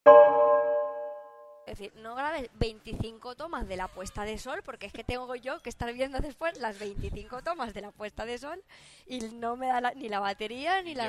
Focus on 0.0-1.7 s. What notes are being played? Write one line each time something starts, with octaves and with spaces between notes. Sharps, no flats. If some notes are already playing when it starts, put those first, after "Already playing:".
A#4 D5 G#5 A#5 C6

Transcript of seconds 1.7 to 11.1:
Es decir, no grabes 25 tomas de la puesta de sol, porque es que tengo yo que estar viendo después las 25 tomas de la puesta de sol y no me da la- ni la batería ni las...